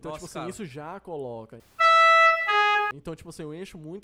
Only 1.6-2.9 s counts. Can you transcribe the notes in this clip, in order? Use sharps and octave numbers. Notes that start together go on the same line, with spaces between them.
E5
G#4